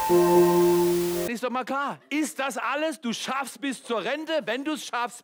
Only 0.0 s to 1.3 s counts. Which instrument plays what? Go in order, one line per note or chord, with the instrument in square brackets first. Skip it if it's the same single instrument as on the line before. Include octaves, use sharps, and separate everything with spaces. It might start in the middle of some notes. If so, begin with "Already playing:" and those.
Already playing: [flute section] C5 D#5 A5 C6
[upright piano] F3
F3
[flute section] G4 C5 D#5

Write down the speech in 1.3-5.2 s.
ist doch mal klar, ist das alles? Du schaffst bis zur Rente, wenn du es schaffst